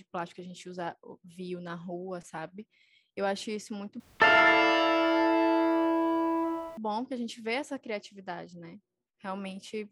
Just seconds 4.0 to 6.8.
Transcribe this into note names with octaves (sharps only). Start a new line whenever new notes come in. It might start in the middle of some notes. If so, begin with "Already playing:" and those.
E4 A4 D5 F5